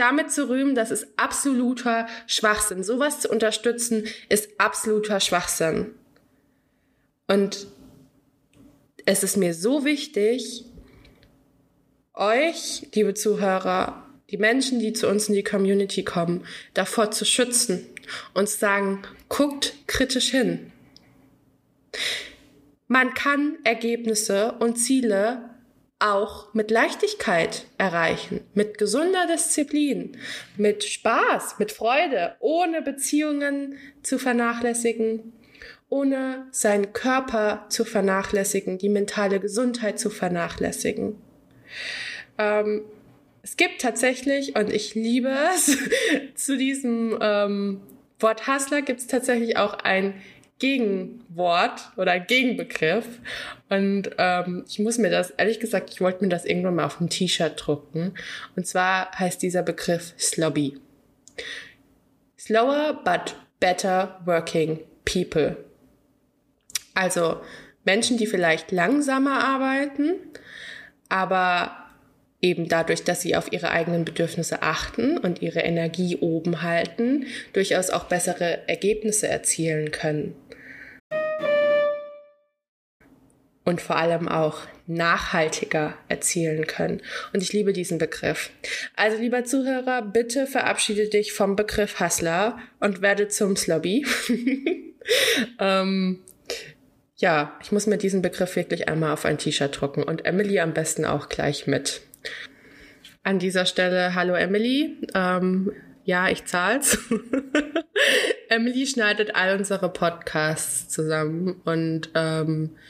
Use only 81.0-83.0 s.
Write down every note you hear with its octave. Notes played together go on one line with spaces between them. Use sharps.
D#5
D5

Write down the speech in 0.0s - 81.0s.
damit zu rühmen, das ist absoluter Schwachsinn. Sowas zu unterstützen ist absoluter Schwachsinn. Und es ist mir so wichtig, euch, liebe Zuhörer, die Menschen, die zu uns in die Community kommen, davor zu schützen und zu sagen, guckt kritisch hin. Man kann Ergebnisse und Ziele auch mit Leichtigkeit erreichen, mit gesunder Disziplin, mit Spaß, mit Freude, ohne Beziehungen zu vernachlässigen, ohne seinen Körper zu vernachlässigen, die mentale Gesundheit zu vernachlässigen. Ähm, es gibt tatsächlich, und ich liebe es, zu diesem ähm, Wort Hustler gibt es tatsächlich auch ein Gegenwort oder Gegenbegriff. Und ähm, ich muss mir das, ehrlich gesagt, ich wollte mir das irgendwann mal auf ein T-Shirt drucken. Und zwar heißt dieser Begriff Slobby. Slower but better working people. Also Menschen, die vielleicht langsamer arbeiten, aber eben dadurch, dass sie auf ihre eigenen Bedürfnisse achten und ihre Energie oben halten, durchaus auch bessere Ergebnisse erzielen können